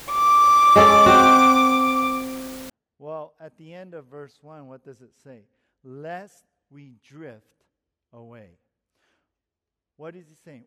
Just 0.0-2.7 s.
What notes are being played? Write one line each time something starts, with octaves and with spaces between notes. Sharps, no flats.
D6
G#3 C#4 A4
C4 F#4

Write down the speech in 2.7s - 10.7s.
Well, at the end of verse 1, what does it say? Lest we drift away. What is he saying?